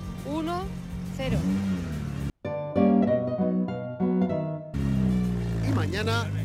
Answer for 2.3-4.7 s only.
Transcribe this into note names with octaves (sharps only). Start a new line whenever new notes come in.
D3 D5
G3 A#3 C#4 D5
E5
B2 D#5
D#5
F#3 B3 D#4
B2 F5
F#3 B3
F5
D#3 E5